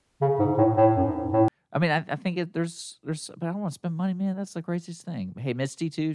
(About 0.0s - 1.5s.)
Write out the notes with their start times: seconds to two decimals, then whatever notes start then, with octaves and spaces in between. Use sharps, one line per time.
0.21 C#3
0.39 G#2
0.58 A2
0.77 A2
0.97 F#2
1.05 G#2
1.33 A2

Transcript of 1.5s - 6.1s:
I mean, I, I think it, there's there's, but I don't want to spend money, man. That's the craziest thing. Hey, Misty too.